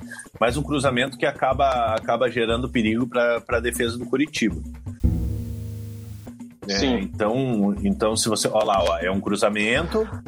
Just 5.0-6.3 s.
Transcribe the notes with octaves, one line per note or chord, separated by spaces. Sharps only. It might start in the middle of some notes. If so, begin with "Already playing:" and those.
D#2 G#2